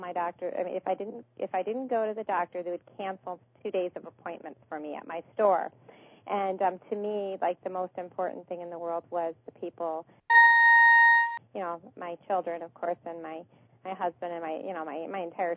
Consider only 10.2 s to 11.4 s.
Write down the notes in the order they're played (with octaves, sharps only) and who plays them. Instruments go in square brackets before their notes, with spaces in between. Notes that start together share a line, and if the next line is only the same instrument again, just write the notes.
[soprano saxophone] A#5